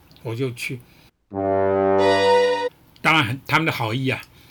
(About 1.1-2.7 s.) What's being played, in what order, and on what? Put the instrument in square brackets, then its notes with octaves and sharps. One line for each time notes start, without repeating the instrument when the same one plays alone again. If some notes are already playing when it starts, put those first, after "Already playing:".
[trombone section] G2
[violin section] B4 A#5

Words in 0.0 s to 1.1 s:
我就去。